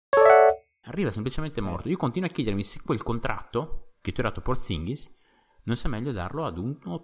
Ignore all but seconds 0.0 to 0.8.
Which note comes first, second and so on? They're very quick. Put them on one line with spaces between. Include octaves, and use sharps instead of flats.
C#5 A4 D5 E5 F#5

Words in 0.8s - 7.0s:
arriva semplicemente morto. Io continuo a chiedermi se quel contratto che ti ho dato Porzingis non sia meglio darlo ad uno